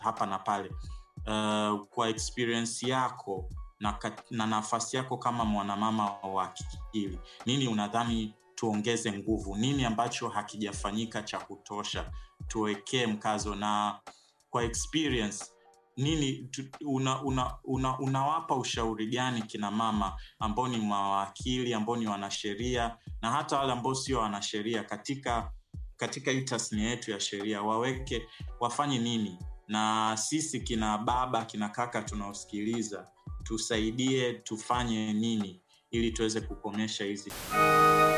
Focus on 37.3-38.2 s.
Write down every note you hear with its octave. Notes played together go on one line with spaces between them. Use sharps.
D#3 G#3 D#5 F#5 D#6